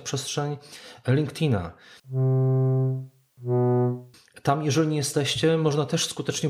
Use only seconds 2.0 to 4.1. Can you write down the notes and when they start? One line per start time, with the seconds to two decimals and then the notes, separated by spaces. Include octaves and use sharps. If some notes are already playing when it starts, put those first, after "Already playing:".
2.07 C3
3.40 B2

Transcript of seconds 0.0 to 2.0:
w przestrzeń LinkedIna.